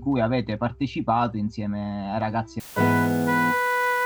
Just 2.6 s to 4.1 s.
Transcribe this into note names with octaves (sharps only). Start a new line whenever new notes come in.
G#2 E3 B3 B4
B4